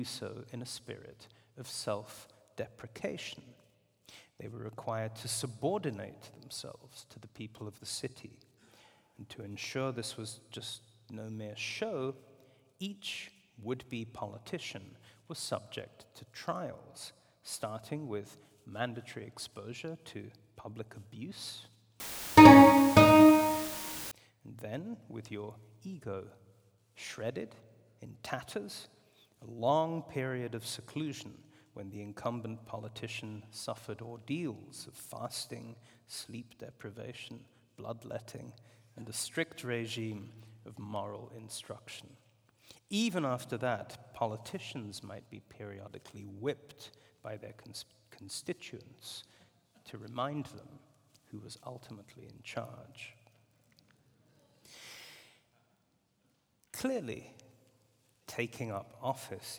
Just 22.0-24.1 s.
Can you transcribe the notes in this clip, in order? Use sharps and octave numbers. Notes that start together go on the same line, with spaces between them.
D#4
C#4
D#4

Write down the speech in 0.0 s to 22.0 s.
so in a spirit of self deprecation. They were required to subordinate themselves to the people of the city. And to ensure this was just no mere show, each would be politician was subject to trials, starting with mandatory exposure to public abuse,